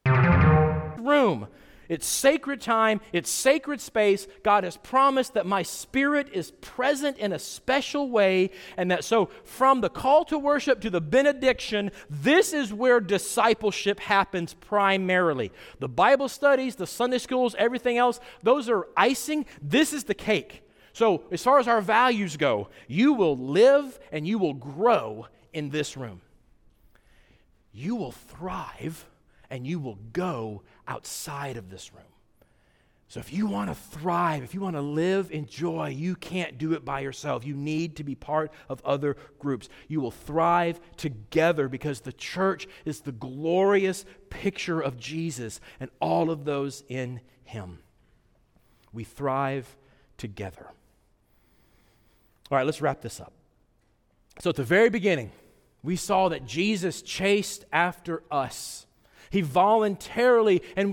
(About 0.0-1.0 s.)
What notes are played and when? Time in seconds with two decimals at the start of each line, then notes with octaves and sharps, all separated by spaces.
0.06 C3
0.14 B2
0.23 F3
0.32 F2
0.41 D#3